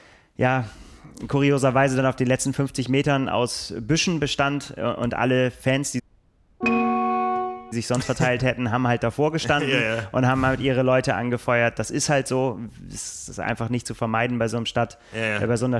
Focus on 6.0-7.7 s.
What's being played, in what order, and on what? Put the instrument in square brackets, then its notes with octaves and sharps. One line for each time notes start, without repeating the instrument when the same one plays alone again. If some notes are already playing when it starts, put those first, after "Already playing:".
[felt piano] A#3 D#7 [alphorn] F#4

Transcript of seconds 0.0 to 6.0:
ja kurioserweise dann auf den letzten 50 Metern aus Büschen bestand äh, und alle Fans, die